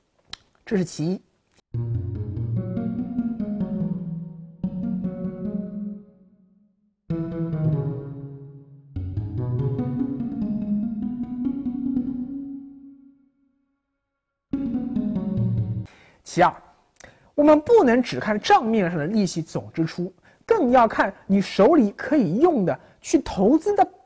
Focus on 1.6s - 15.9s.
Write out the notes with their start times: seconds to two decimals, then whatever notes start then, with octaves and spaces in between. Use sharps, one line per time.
1.74 A#2
1.94 F#2
2.15 G#2
2.36 A#2
2.56 F#3
2.77 A#3
2.98 B3
3.18 A#3
3.40 G#3
3.60 F#3
3.80 E3
4.64 F#3
4.83 A#3
5.04 F#3
5.24 F#3
5.45 G#3
7.10 E3
7.31 E3
7.53 D#3
7.64 B2
7.72 C#3
8.96 F#2
9.17 G#2
9.37 B2
9.59 C#3
9.78 B3
9.99 C#4
10.20 A#3
10.32 A#3
10.42 G#3
10.62 G#3
10.83 A#3
11.02 B3
11.23 B3
11.45 C#4
11.65 B3
11.86 C#4
11.96 B3
12.07 C#4
14.53 C#4
14.66 A#3
14.74 B3
14.96 G#3
15.15 F#3
15.37 A#2
15.57 G#2